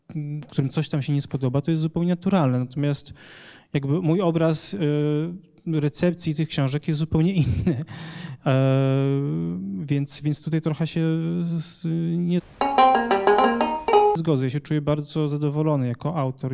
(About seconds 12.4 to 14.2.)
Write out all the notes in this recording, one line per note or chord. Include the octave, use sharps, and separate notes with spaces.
C#4
C4
A#3
G3
G#3
C4
A#3
D#4
A#4
G#4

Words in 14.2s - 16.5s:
zgodzę. Ja się czuję bardzo zadowolony jako autor